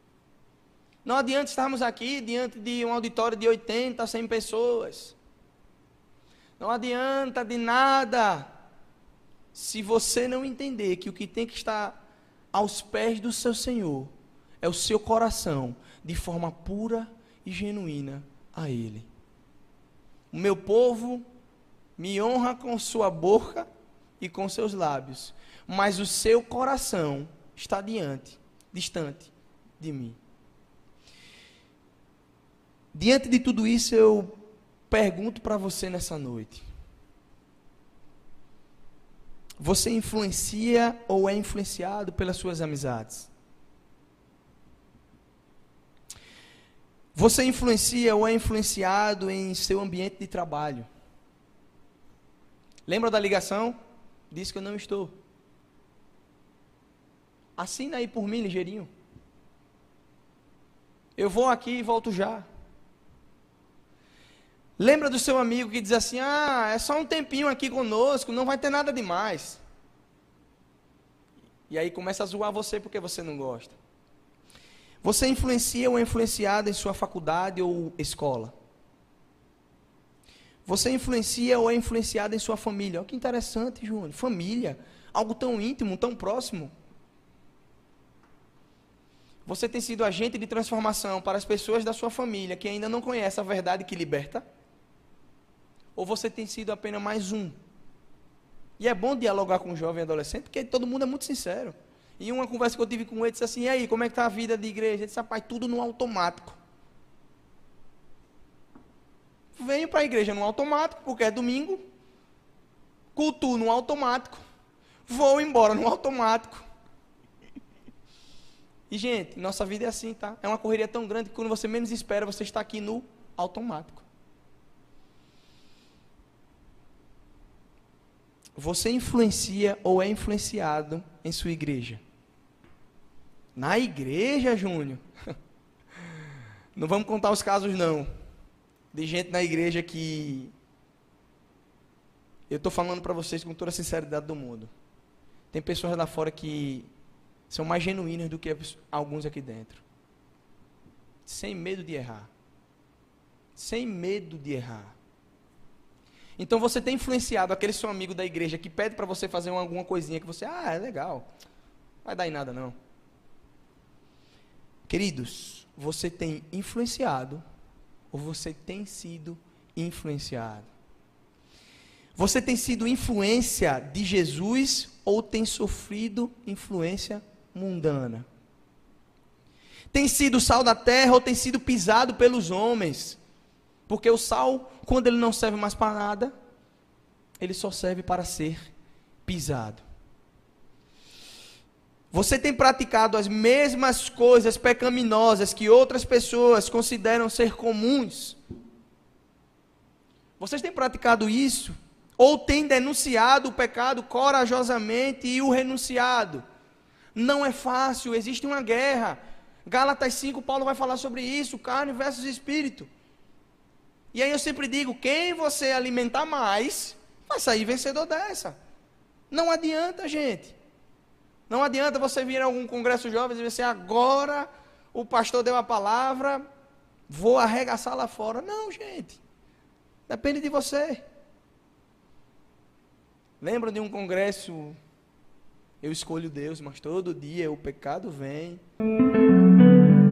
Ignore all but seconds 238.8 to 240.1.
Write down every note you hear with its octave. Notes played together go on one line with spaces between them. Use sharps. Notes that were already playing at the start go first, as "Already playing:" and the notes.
Already playing: A3
C4
A3 A4
F#3
D3 B3 B4
G3